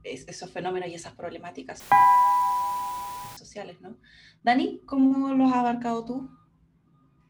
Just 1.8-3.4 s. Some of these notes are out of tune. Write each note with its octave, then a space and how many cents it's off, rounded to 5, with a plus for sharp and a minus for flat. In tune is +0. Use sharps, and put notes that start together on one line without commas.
G#5 -45 B5 +0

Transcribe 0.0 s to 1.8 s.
esos fenómenos y esas problemáticas